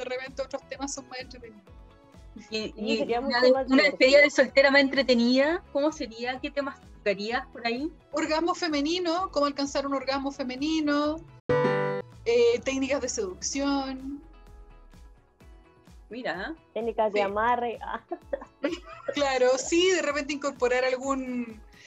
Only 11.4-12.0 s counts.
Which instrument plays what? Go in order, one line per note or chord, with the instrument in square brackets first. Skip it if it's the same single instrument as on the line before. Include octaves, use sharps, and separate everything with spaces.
[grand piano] D3 [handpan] B4
[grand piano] G3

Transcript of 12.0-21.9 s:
eh, técnicas de seducción. Mira. Técnicas de amarre. claro, sí, de repente incorporar algún